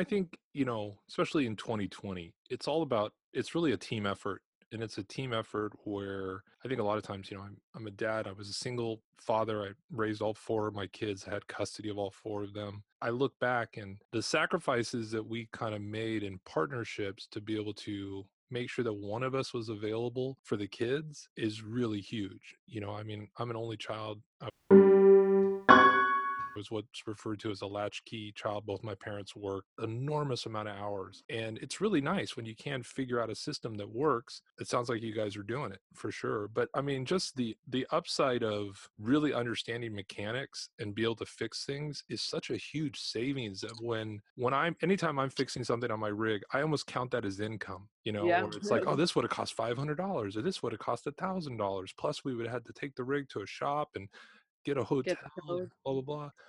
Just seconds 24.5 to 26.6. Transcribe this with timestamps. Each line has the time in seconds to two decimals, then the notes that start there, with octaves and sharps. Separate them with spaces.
24.71 G3
25.69 C#6 F#6 G#6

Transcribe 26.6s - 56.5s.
was what's referred to as a latchkey child. Both my parents worked enormous amount of hours. And it's really nice when you can figure out a system that works. It sounds like you guys are doing it for sure. But I mean, just the the upside of really understanding mechanics and be able to fix things is such a huge savings that when when I'm anytime I'm fixing something on my rig, I almost count that as income. You know, Yeah. it's like, oh, this would have cost five hundred dollars, or this would have cost a thousand dollars. Plus, we would have had to take the rig to a shop and get a hotel, Get blah blah blah.